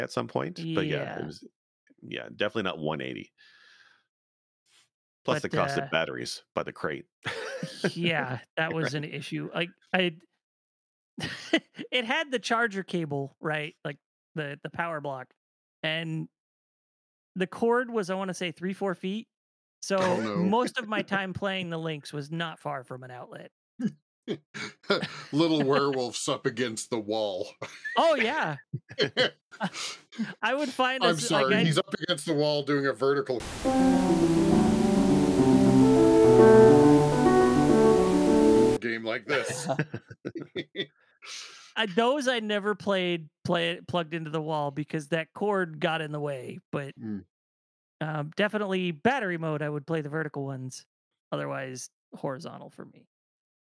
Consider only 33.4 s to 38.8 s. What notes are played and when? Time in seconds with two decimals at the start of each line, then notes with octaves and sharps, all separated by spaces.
33.65 C4
33.79 F#3
33.93 F#3
34.08 E3
34.21 E3
34.36 G2
34.51 D2
34.66 D2
34.80 G3
34.95 F#2
35.09 D3
35.23 F#2
35.38 C3
35.52 G3
35.66 C3
35.80 A4
35.96 E4
36.10 A4
36.24 B2
36.39 A3
36.54 B2
36.68 D3
36.83 D3
36.97 D3
37.12 B3
37.25 F#4
37.40 B3
37.55 D3
37.69 A3
37.83 F#4
37.98 F#3
38.12 D4
38.27 A3
38.42 E4
38.56 B2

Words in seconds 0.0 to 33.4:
at some point. But yeah, Yeah. it was yeah, definitely not 180. Plus But, the cost uh, of batteries by the crate. yeah, that was an issue. Like I it had the charger cable, right? Like the the power block. And the cord was I want to say 3 4 feet. So Oh, no. most of my time playing the Lynx was not far from an outlet. Little werewolves up against the wall. Oh yeah. I would find I'm us sorry, like he's up against the wall doing a vertical